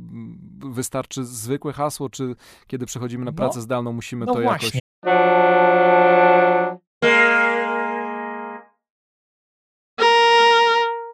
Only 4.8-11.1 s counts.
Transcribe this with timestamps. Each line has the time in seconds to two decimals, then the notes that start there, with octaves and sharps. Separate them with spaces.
5.04 F3 F#3 D4
7.02 G#3 A#3
10.00 A#4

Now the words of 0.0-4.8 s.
wystarczy zwykłe hasło, czy kiedy przechodzimy na no, pracę no, zdalną, musimy no to właśnie,